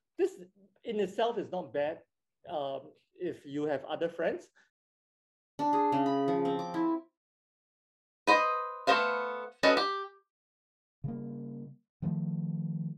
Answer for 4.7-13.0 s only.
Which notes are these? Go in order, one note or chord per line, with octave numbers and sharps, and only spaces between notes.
D4
G#4
C#3
B5
F3
C4
D6
E4
B4 C5 D#5
A3 B3 A#4 C5 F5
C#4 F#4 A4 B4 D#5
G4
C#3 G3 A#3
D#3 F3 A3